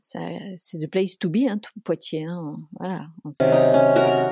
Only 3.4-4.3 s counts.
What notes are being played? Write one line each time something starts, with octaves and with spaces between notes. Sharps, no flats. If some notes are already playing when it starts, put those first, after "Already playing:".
Already playing: C3 D#3 F#3 C#4
D#4
C#4
F#4 A#4
A#4